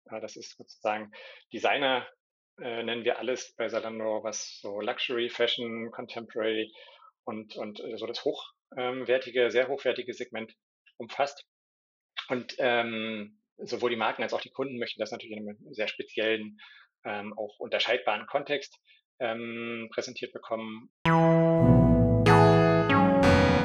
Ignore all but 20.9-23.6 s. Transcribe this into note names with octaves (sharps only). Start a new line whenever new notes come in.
E3 B5
A#1 C3 B3
A2
E3 G#4 F#5 A5
G#2 F#3 C#4
F1 D#2 B3